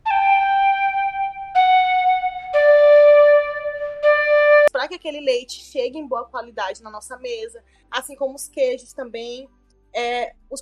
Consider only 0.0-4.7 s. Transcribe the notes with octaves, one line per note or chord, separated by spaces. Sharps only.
A5
G5
F#5
D5
D5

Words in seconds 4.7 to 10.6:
para que aquele leite chegue em boa qualidade na nossa mesa, assim como os queijos também, é, os